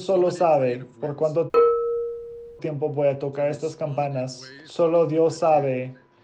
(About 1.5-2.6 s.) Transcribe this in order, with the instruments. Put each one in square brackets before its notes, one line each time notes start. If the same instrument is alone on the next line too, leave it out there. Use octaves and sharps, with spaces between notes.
[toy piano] A#4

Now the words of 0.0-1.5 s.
solo sabe por cuánto